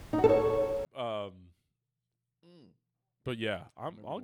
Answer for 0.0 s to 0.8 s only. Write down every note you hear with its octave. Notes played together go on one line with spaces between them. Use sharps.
D#4
F#4
A4
C#5